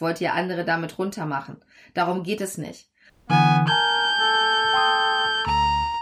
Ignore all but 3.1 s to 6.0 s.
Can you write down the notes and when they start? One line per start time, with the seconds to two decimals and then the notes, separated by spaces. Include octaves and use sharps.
3.30 D3 E3 B3 G#5
3.67 A#4 G#5 A5 G6 G#6
4.19 A4
4.73 G5 C6 D#6
5.47 D2 A#5